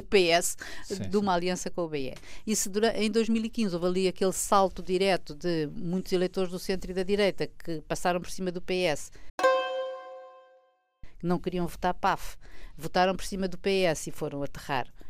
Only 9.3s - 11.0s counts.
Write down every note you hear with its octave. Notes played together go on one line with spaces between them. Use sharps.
F#4 C5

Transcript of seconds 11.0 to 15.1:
não queriam votar PAF, votaram por cima do PS e foram aterrar